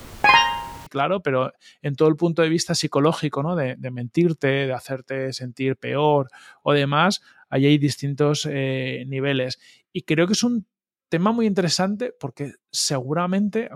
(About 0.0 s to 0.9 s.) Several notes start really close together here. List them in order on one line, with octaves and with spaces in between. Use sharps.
G#5 C6 A#5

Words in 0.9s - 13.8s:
claro, pero en todo el punto de vista psicológico, ¿no? De, mentirte, de hacerte sentir peor o demás, ahí hay distintos eh, niveles. Y creo que es un tema muy interesante porque seguramente